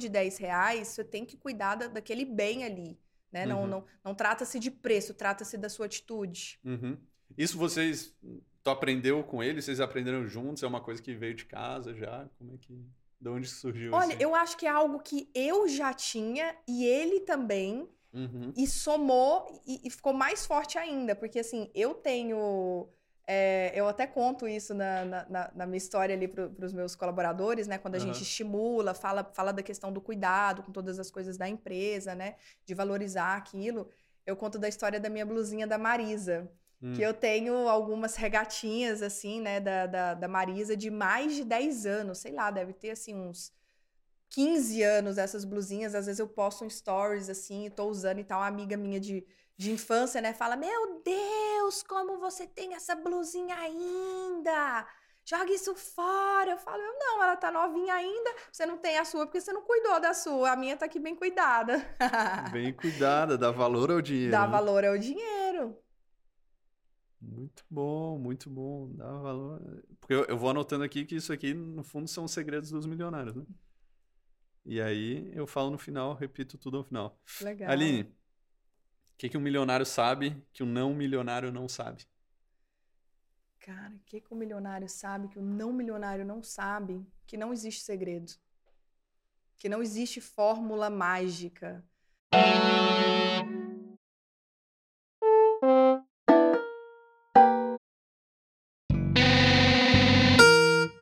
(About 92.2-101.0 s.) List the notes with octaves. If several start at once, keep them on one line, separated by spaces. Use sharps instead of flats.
F#3 G3 A3 F#4 A4 B4 E5 F#5
A4
C4
B3 D4 E4 F#5
A#4
A#3 G4 B4
F#1 E3
B3 C4
F#1 G2 F#3
E3 A#4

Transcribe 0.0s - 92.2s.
de 10 reais, você tem que cuidar da, daquele bem ali. Né? Uhum. Não, não, não trata-se de preço, trata-se da sua atitude. Uhum. Isso vocês. Tu aprendeu com ele? Vocês aprenderam juntos? É uma coisa que veio de casa já? Como é que. De onde surgiu Olha, assim? eu acho que é algo que eu já tinha e ele também. Uhum. E somou e, e, ficou mais forte ainda. Porque, assim, eu tenho é, eu até conto isso na, na, na minha história ali para os meus colaboradores, né? Quando a uhum. gente estimula, fala, fala da questão do cuidado com todas as coisas da empresa, né? De valorizar aquilo. Eu conto da história da minha blusinha da Marisa. Hum. Que eu tenho algumas regatinhas, assim, né, da, da, da Marisa de mais de 10 anos. Sei lá, deve ter, assim, uns 15 anos essas blusinhas. Às vezes eu posto um stories, assim, e tô usando e tal. Uma amiga minha de de infância, né? Fala: Meu Deus, como você tem essa blusinha ainda? Joga isso fora. Eu falo: Não, ela tá novinha ainda. Você não tem a sua porque você não cuidou da sua. A minha tá aqui bem cuidada. bem cuidada, dá valor ao dinheiro. Dá valor ao dinheiro. Muito bom, muito bom. Dá valor. Porque eu, eu vou anotando aqui que isso aqui, no fundo, são os segredos dos milionários, né? E aí eu falo no final, repito tudo ao final. Legal. Aline, que, que um milionário sabe que o não milionário não sabe? Cara, o que, que o milionário sabe que o não milionário não sabe? Que não existe segredo. Que não existe fórmula mágica.